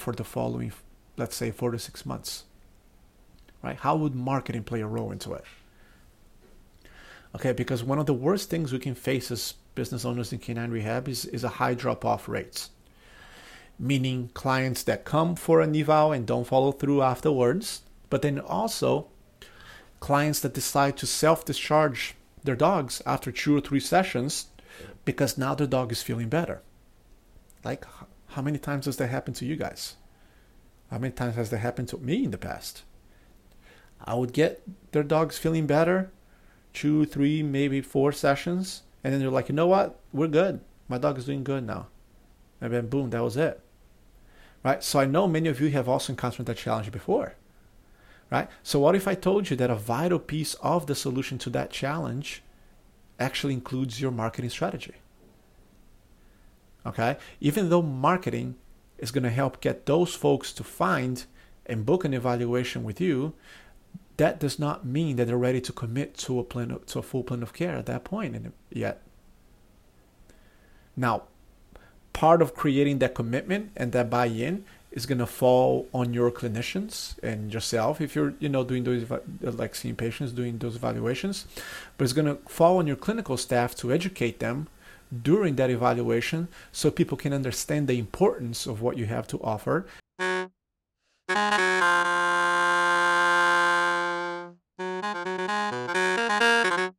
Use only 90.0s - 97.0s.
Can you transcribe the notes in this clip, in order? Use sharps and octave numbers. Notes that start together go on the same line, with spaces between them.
F#3
F#3
G#3
G#3
F#3
F3
F3
F#3
G#3
F3
F#3
F#3
G#3
B2
F3
F#3
A#3
G#3
A#3
F#3
F3
F#3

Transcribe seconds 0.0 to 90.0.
for the following, let's say, four to six months. Right? How would marketing play a role into it? Okay, because one of the worst things we can face as business owners in canine rehab is, is a high drop off rates. Meaning clients that come for an eval and don't follow through afterwards, but then also clients that decide to self discharge their dogs after two or three sessions because now their dog is feeling better. Like, how many times has that happened to you guys? How many times has that happened to me in the past? I would get their dogs feeling better, two, three, maybe four sessions, and then they're like, you know what? We're good. My dog is doing good now. And then boom, that was it. right? So I know many of you have also encountered that challenge before, right? So what if I told you that a vital piece of the solution to that challenge actually includes your marketing strategy? Okay? Even though marketing is going to help get those folks to find and book an evaluation with you, that does not mean that they're ready to commit to a plan of, to a full plan of care at that point yet. Now, part of creating that commitment and that buy-in is going to fall on your clinicians and yourself if you're you know doing those like seeing patients doing those evaluations. But it's going to fall on your clinical staff to educate them during that evaluation so people can understand the importance of what you have to offer